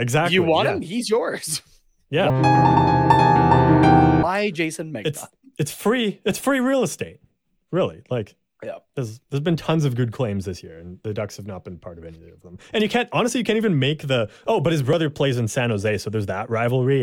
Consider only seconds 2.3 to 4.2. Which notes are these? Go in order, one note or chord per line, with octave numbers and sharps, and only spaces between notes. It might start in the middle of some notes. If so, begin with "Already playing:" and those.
Already playing: C3
D#3
G#5
E2
A5
E2
A5
C3 G#5
D#3
A5
E2 G#5
E2
C3 A5
D#3
E2 G5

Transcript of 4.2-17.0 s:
Why Jason Megna? it's it's free. It's free real estate. Really, like Yeah. There's there's been tons of good claims this year, and the Ducks have not been part of any of them. And you can't honestly, you can't even make the oh, but his brother plays in San Jose, so there's that rivalry,